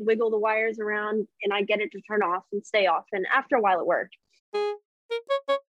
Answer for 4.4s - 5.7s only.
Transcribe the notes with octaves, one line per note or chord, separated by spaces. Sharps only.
G#4
A#4
C#5
C#5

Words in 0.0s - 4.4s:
wiggle the wires around, and I get it to turn off and stay off. And after a while, it worked.